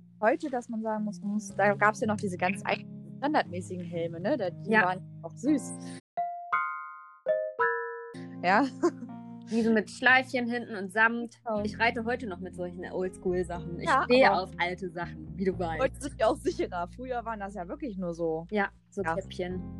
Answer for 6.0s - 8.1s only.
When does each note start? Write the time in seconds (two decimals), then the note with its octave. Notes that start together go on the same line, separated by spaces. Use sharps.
6.17 F5
6.52 C6 D#6 F6 F#6 C7 C#7
7.26 C5 D#5
7.59 A#4 B5 E6 F#6 G#6 A6